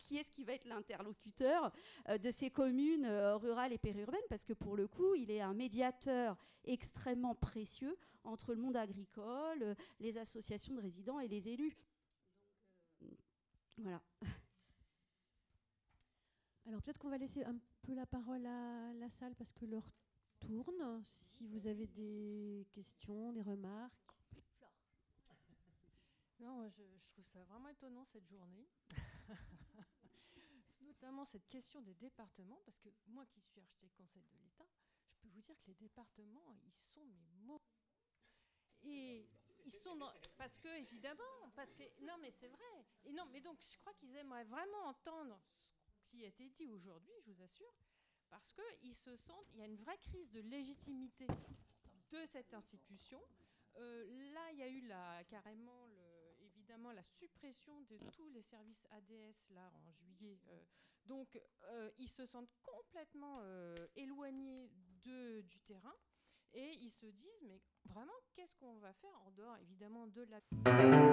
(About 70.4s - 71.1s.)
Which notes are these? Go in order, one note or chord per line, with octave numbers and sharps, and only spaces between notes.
A2
B2
C3
D3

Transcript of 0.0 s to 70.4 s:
qui est-ce qui va être l'interlocuteur euh, de ces communes rurales et périurbaines, parce que pour le coup, il est un médiateur extrêmement précieux entre le monde agricole, les associations de résidents et les élus. voilà. Alors peut-être qu'on va laisser un peu la parole à la salle parce que leur tourne. Si vous avez des questions, des remarques. Non, je, trouve ça vraiment étonnant cette journée. Notamment cette question des départements, parce que moi qui suis architecte conseil de l'État, je peux vous dire que les départements, ils sont mes mots. Et ils sont parce que évidemment, parce que non mais c'est vrai. Et non mais donc je crois qu'ils aimeraient vraiment entendre ce qui a été dit aujourd'hui, je vous assure, parce qu'ils se sentent, il y a une vraie crise de légitimité de cette institution. Euh, là, il y a eu la, carrément, évidemment, la suppression de tous les services ADS là en juillet. Euh, donc, euh, ils se sentent complètement éloignés de, du terrain et ils se disent, mais vraiment, qu'est-ce qu'on va faire en dehors, évidemment, de la